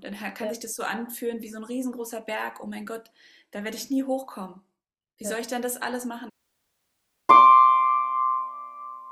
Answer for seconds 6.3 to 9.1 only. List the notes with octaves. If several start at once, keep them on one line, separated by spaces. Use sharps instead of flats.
C6 D6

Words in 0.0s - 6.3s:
Dann kann Ja. sich das so anfühlen wie so ein riesengroßer Berg. Oh mein Gott, da werde ich nie hochkommen. Wie Ja. soll ich denn das alles machen?